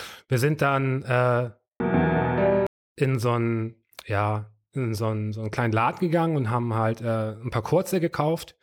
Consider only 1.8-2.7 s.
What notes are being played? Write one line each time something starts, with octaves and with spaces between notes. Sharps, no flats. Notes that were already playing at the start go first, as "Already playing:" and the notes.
Already playing: E2 B2 F#3 A#3
E2
B2
G3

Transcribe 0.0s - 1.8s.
Wir sind dann äh,